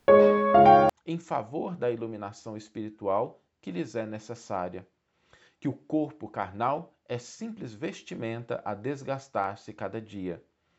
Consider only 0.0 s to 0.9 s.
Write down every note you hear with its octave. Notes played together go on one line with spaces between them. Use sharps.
G#3 C#5
C#2 F5
G5